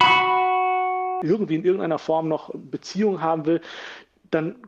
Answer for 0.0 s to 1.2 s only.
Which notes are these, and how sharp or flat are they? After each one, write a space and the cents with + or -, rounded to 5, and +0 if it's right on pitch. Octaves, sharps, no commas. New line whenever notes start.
F#4 +0 B5 +0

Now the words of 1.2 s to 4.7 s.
irgendwie in irgendeiner Form noch Beziehung haben will, dann